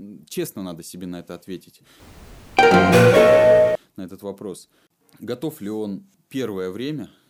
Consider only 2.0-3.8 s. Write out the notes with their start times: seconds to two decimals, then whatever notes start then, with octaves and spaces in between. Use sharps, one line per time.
2.59 A#4 G5
2.71 F#2 F3
2.93 A#2 B4
3.14 A4 C#5 D#5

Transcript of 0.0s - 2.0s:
честно надо себе на это ответить,